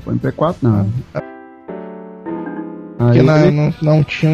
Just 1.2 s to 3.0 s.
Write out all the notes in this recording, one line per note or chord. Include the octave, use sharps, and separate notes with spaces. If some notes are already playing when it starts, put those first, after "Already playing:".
Already playing: C4 E4 G4 C5 E5
F#3 A3 D4 G4
F3 G#3 B3 E4
D#4
D4
D#4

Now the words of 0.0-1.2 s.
pô, MP4 não. É